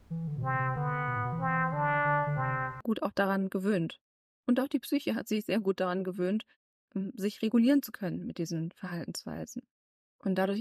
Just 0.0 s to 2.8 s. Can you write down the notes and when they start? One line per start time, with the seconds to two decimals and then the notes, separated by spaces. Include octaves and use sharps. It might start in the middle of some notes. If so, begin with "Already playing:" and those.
0.10 E3
0.27 D3
0.37 B2
0.42 C3 C4
0.59 C3
0.76 D3 B3
1.08 B2
1.16 A2
1.24 B2
1.33 E3
1.40 C4
1.73 D3 D4
2.05 D3
2.27 D3
2.37 C3 C4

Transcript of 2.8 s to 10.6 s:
gut auch daran gewöhnt. Und auch die Psyche hat sich sehr gut daran gewöhnt, ähm, sich regulieren zu können mit diesen Verhaltensweisen. Und dadurch